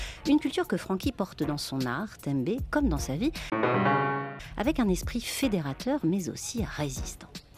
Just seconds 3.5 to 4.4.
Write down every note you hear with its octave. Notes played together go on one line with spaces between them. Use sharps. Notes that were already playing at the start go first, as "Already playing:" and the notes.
A2
B2
G2
C#3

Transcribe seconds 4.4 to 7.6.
avec un esprit fédérateur mais aussi résistant.